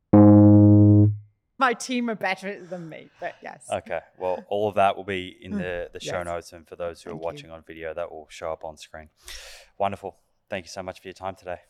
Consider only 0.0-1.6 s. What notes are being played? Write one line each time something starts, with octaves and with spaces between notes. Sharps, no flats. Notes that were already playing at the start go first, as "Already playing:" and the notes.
G#2